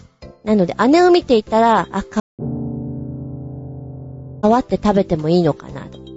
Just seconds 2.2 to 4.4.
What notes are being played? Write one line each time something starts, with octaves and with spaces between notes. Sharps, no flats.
F1 D#2 D3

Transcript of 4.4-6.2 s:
って食べてもいいのかな。